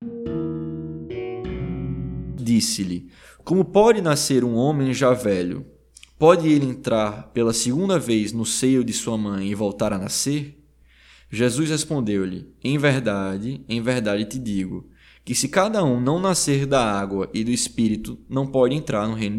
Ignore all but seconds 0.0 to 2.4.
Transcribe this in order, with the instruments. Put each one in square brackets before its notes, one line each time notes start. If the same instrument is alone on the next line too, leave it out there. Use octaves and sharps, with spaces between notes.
[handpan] A#3
[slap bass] D#2 [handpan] E4
[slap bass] A#2 [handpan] F#4
[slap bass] B1 C#3
[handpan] C3 F3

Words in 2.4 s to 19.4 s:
disse-lhe: Como pode nascer um homem já velho? Pode ele entrar pela segunda vez no seio de sua mãe e voltar a nascer? Jesus respondeu-lhe: Em verdade, em verdade te digo, que se cada um não nascer da água e do espírito, não pode entrar no reino